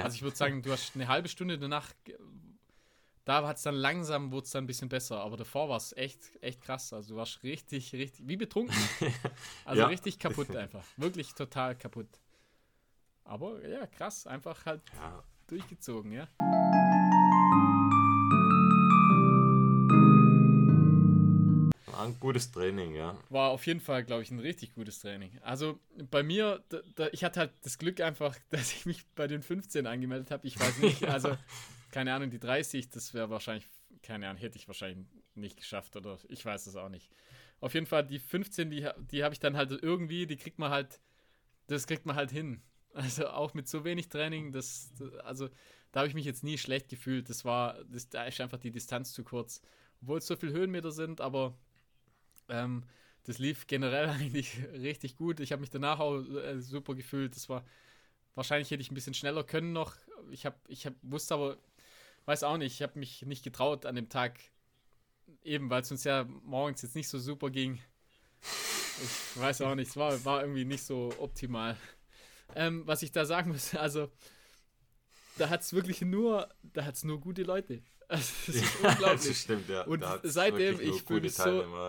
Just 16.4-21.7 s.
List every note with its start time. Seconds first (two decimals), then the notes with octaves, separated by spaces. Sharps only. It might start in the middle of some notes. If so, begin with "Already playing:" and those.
Already playing: D3 F#3 A3 C#4 E4 F5 G#5 A5
16.53 E5
16.72 C#3 F#3 B3 D4 G#5
16.92 A5
17.12 A#5
17.32 C6
17.51 G#2 E3 G#3 C#4 D#6
17.91 D6
18.31 D3 F#3 A3 D#6
18.51 E6
18.71 D#6
18.90 D6
19.10 C3 E3 G3
19.90 C3 D#3 G#3 B3 D#4 D#6
20.68 G#2 D#3 F#3 A3 D4
21.48 D#3 G3 A#3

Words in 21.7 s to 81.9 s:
war ein gutes Training, ja. War auf jeden Fall, glaube ich, ein richtig gutes Training. Also bei mir, da, da, ich hatte halt das Glück einfach, dass ich mich bei den 15 angemeldet habe. Ich weiß nicht, also keine Ahnung, die 30, das wäre wahrscheinlich, keine Ahnung, hätte ich wahrscheinlich nicht geschafft oder ich weiß es auch nicht. Auf jeden Fall die 15, die, die habe ich dann halt irgendwie, die kriegt man halt, das kriegt man halt hin. Also auch mit so wenig Training, das, also da habe ich mich jetzt nie schlecht gefühlt. Das war, das, da ist einfach die Distanz zu kurz. Obwohl es so viel Höhenmeter sind, aber ähm, das lief generell eigentlich richtig gut. Ich habe mich danach auch äh, super gefühlt. Das war wahrscheinlich hätte ich ein bisschen schneller können noch. Ich habe ich hab, wusste aber weiß auch nicht, ich habe mich nicht getraut an dem Tag eben, weil es uns ja morgens jetzt nicht so super ging. Ich weiß auch nicht, es war, war irgendwie nicht so optimal. Ähm, was ich da sagen muss, also da hat es wirklich nur, da hat es nur gute Leute. Also, das ist das unglaublich. stimmt, ja. Und hat's seitdem, ich fühle mich so, ja.